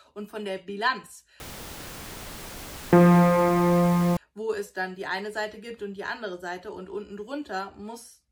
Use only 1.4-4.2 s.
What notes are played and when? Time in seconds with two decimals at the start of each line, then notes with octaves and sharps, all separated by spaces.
2.93 F3